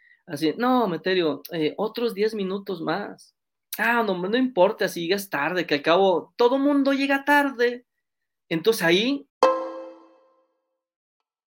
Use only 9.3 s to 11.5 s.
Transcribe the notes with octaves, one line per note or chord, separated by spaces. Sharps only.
E4 C5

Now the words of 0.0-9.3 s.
Así, no, Meterio, otros 10 minutos más. Ah, no, no importa si llegas tarde, que al cabo todo mundo llega tarde. Entonces ahí,